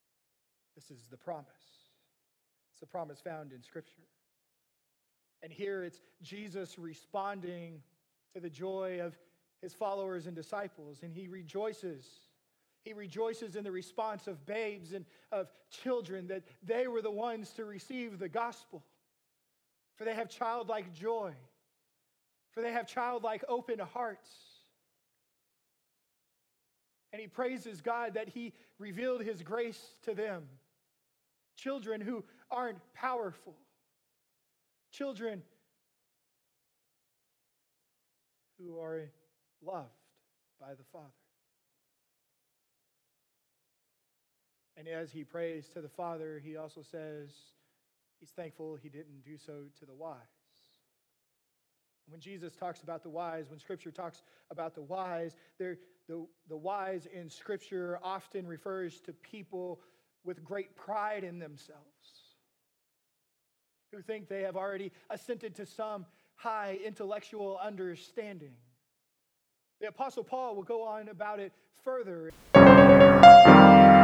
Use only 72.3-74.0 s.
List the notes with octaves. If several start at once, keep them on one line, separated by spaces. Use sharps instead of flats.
G1 F2 C3 G3 C#4 C#5
C5
C#5
C#5
C#5
F5
F2 D#3 G3 C4